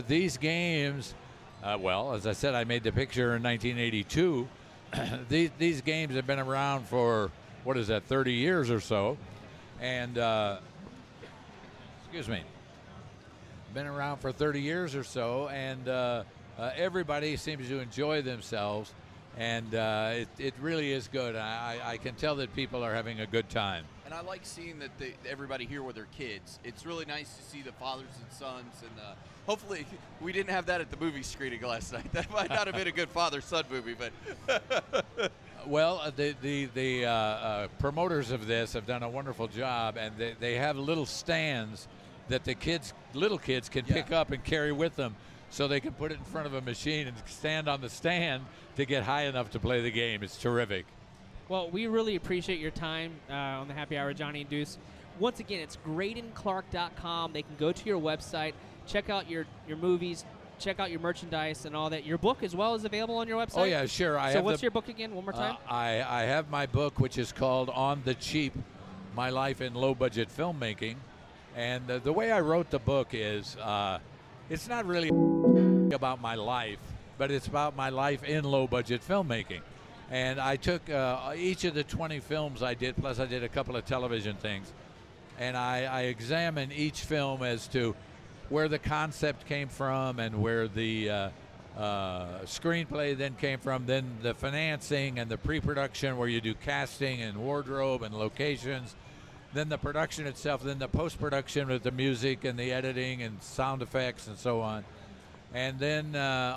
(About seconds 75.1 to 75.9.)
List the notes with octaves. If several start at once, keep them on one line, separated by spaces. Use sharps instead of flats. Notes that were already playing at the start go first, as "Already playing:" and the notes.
Already playing: E3 G3 C#4 B4
F#3 B3 E4 B4